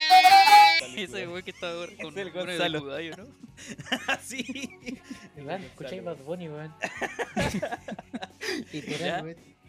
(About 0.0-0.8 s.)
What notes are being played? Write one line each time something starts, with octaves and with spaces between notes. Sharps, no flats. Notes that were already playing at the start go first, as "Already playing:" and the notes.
Already playing: D#4
F#5
F#5
E4 G5
A5
G#5